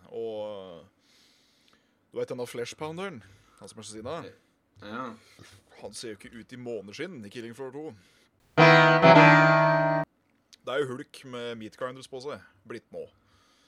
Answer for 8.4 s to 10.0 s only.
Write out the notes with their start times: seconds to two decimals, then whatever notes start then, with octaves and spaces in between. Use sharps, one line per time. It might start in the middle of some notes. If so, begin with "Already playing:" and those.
8.58 D#3 B3 E4
9.02 C3 E3 F#3
9.15 D#3 D4 E4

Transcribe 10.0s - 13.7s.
Det er jo hulk med meat grinders på seg. Blitt nå.